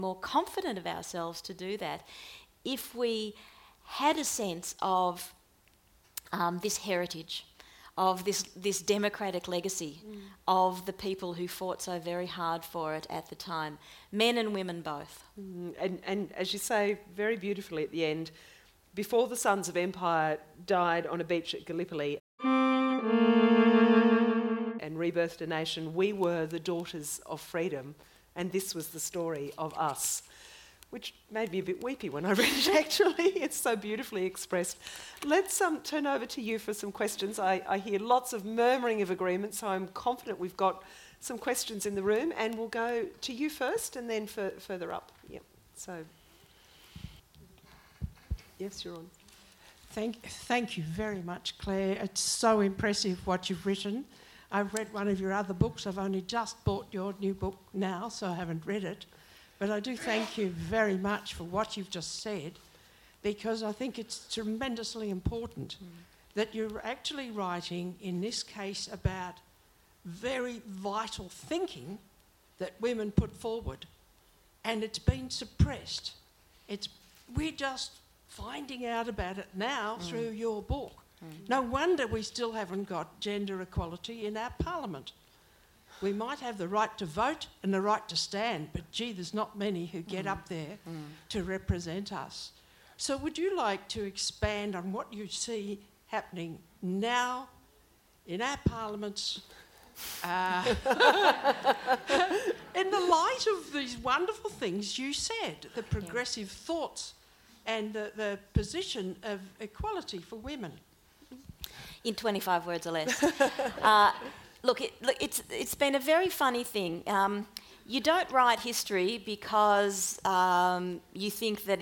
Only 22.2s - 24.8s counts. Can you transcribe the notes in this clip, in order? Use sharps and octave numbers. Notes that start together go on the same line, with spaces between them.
C4 D6
A3 A#3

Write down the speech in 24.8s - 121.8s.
and rebirthed a nation, we were the daughters of freedom, and this was the story of us which made me a bit weepy when I read it actually. It's so beautifully expressed. Let's um, turn over to you for some questions. I, I hear lots of murmuring of agreement, so I'm confident we've got some questions in the room, and we'll go to you first and then for, further up. Yep. So, yes, you're on. Thank, thank you very much, Clare. It's so impressive what you've written. I've read one of your other books. I've only just bought your new book now, so I haven't read it But I do thank you very much for what you've just said because I think it's tremendously important mm. that you're actually writing, in this case, about very vital thinking that women put forward and it's been suppressed. It's, we're just finding out about it now mm. through your book. Mm. No wonder we still haven't got gender equality in our parliament. We might have the right to vote and the right to stand, but gee, there's not many who get mm. up there mm. to represent us. So, would you like to expand on what you see happening now in our parliaments? Uh, in the light of these wonderful things you said, the progressive yeah. thoughts and the, the position of equality for women in 25 words or less. uh, look, it, look, it's, it's been a very funny thing. Um, you don't write history because um, you think that